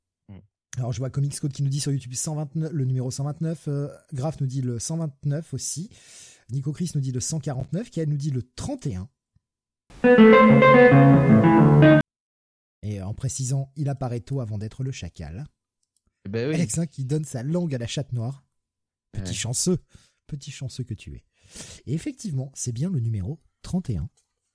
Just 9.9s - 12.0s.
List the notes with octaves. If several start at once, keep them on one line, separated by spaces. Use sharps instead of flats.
B3
A3
C5
C#2
C5
B3
C#3
E2
A2
E3
D2
D#4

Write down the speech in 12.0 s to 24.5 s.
Et en précisant, il apparaît tôt avant d'être le chacal. Eh ben oui. Alex qui donne sa langue à la chatte noire. Petit chanceux, petit chanceux que tu es. Et effectivement, c'est bien le numéro 31,